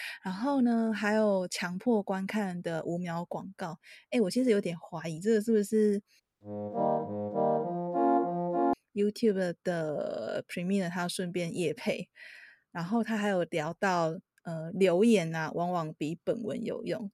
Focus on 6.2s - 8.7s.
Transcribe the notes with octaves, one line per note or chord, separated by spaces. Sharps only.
G#2
D#3 G3 A#3
G#2
D#3 G3 A#3
F3
A#3 C#4 F4
F3
A#3 C#4 F4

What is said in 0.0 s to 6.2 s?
然后呢，还有强迫观看的五秒广告，哎，我其实有点怀疑这个是不是